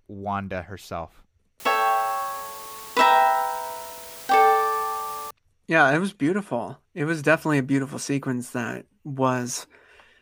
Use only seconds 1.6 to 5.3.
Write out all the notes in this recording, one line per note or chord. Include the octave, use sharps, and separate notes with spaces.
A4 C#5 E5 G5
B4 E5 G5 A#5
A4 D5 G5